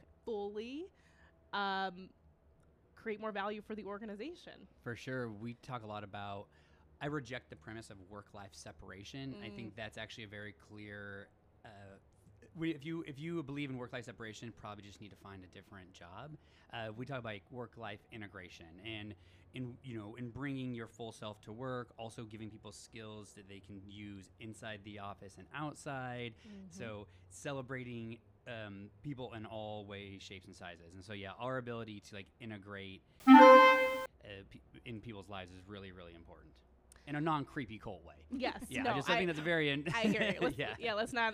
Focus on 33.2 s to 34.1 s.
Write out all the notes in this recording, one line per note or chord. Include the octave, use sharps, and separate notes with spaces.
C4
D4
C5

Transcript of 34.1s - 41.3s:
uh, pe- in people's lives is really really important in a non creepy cold way. Yes. Yeah, no, I just I think that's very. In- I hear you. Let's, yeah. yeah. let's not.